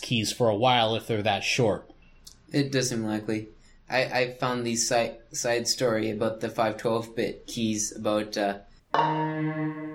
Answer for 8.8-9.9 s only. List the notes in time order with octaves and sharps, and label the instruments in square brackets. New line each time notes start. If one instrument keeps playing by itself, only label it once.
[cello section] D#3 [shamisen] D5 A#5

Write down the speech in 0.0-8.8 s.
keys for a while if they're that short. It does seem likely. I, I found the side side story about the 512 bit keys about uh,